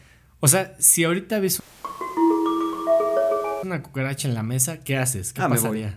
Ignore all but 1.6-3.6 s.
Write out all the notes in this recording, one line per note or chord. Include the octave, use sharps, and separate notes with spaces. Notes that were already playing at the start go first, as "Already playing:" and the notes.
C#6
F#4
E4
G#4
D6
D6
C#6
E5
G#4
C#5
G#4
G#5